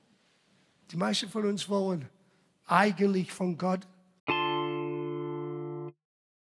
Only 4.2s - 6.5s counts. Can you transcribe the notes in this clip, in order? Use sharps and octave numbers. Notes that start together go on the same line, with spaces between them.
D3 F4 A5 C6